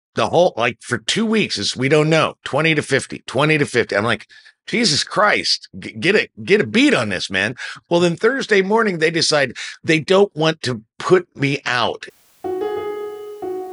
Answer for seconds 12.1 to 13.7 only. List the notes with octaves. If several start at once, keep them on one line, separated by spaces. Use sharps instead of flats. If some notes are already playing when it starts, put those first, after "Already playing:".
F#4
G#4
G#4
F#4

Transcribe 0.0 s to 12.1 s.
The whole like for 2 weeks is we don't know. 20 to 50, 20 to 50. I'm like Jesus Christ, get a get a beat on this, man. Well, then Thursday morning they decide they don't want to put me out.